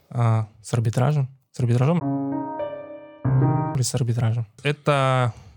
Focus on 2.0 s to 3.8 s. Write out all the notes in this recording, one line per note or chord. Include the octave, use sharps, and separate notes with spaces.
C#3
D#4
D5
C2
D#3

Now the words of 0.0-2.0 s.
А, с арбитражем? С арбитражом